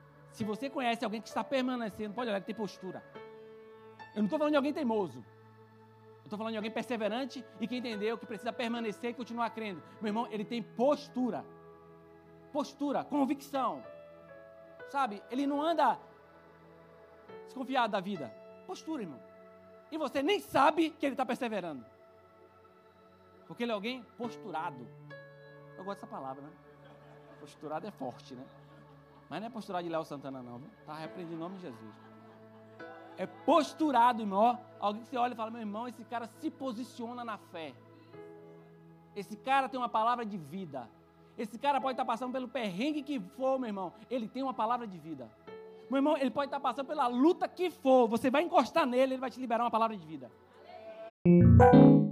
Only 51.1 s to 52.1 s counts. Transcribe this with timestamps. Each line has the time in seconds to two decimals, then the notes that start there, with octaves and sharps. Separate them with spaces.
51.26 F3
51.41 F2 A#2
51.60 B4 F#5 G5
51.73 D#3 G#3 B3 C#4